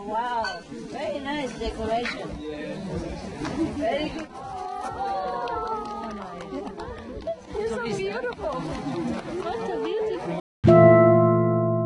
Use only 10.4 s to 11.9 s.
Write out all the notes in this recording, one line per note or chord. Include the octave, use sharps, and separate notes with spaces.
A#2 E3 A3 F4 E5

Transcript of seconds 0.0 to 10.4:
Wow, very nice decoration. Very good. You're so beautiful.